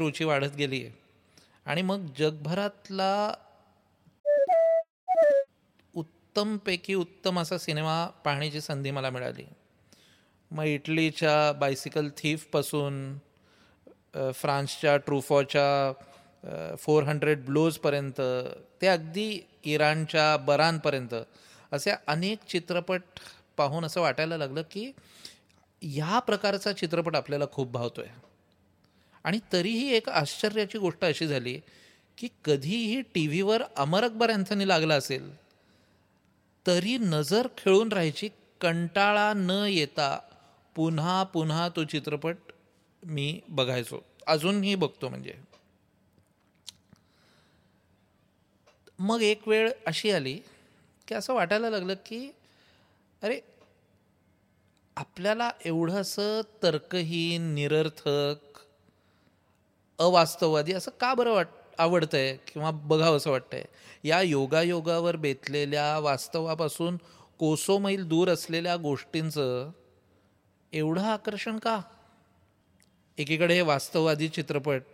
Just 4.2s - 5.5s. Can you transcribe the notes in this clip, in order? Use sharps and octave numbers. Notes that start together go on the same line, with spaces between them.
D5
C#5
F#5
E5
F#5
E5
D5
C#5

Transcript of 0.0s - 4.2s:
रुची वाढत गेली आहे आणि मग जगभरातला